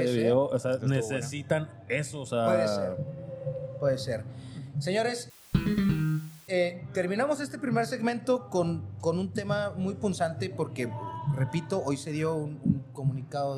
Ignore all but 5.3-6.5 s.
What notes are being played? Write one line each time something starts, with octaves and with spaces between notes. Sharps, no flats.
E3
G#3
G3
D#3